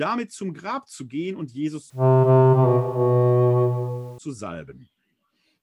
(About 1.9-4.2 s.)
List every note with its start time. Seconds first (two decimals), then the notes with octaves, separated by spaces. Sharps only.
1.95 C3
2.25 C3
2.55 C3
2.66 B2
2.90 B2